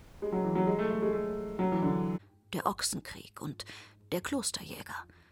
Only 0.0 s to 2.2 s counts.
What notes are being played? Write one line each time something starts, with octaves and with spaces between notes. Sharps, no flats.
G#3
F#3
E3
F#3
G#3
A3
A3
G#3
A3
F#3
E3
D3